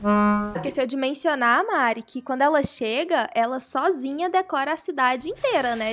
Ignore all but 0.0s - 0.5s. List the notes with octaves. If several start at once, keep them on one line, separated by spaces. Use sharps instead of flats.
G#3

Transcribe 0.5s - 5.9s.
esqueceu de mencionar, Mari, que quando ela chega, ela sozinha decora a cidade inteira, né?